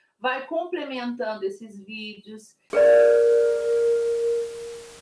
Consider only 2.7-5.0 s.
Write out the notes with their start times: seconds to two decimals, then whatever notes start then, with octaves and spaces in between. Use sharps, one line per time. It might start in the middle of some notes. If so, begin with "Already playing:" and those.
2.73 G#4 A#4 B4 D5